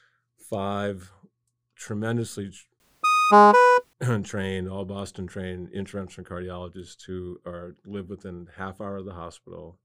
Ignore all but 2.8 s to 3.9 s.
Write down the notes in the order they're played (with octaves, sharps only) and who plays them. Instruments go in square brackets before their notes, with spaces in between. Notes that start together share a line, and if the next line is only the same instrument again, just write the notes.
[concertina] D#6
G#3
B4